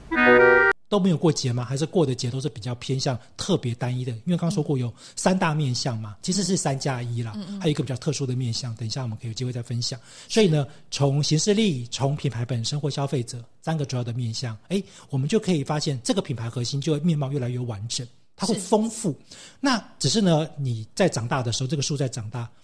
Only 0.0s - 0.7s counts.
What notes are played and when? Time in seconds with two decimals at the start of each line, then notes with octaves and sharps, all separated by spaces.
0.11 E4
0.15 B3 D#4
0.27 B2
0.38 G4 A#4